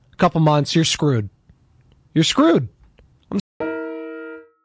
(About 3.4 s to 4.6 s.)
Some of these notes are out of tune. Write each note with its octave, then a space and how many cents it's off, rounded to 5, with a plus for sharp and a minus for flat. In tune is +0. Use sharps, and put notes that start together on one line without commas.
E4 -35 A#4 +0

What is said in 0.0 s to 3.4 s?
a couple months, you're screwed. You're screwed. I'm